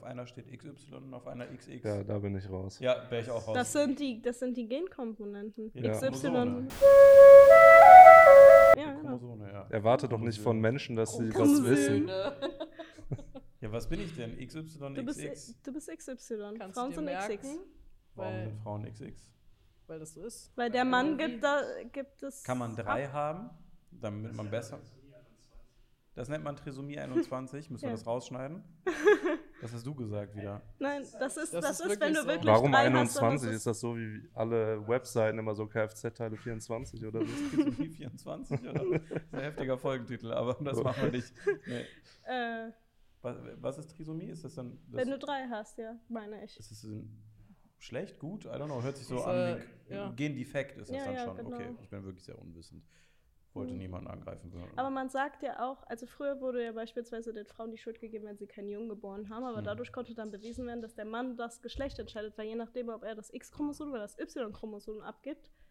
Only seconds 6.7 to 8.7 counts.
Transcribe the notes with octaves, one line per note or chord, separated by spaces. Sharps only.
C#5
C#5
E5
G#5
F#5
E5
C#5
E5